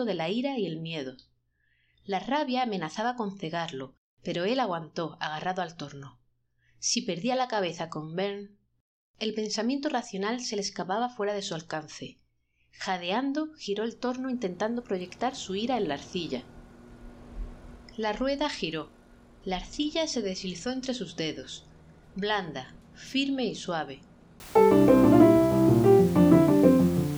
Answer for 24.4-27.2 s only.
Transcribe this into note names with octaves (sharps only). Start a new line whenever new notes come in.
G3 A4
C2 D4
C2 C4
A#2 D4
F4
G3 E4
C2
C2
A#2
G3 G4
F2
F2 D4
D3 E4
G3 D4
F2 C4
F2
D3